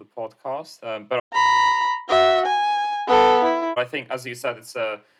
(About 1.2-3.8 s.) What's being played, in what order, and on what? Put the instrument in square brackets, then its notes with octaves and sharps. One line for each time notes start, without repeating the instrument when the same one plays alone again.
[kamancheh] A#5 B5
F#4 E5
G#5
B3 A4
E4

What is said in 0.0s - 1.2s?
the podcast. Um, but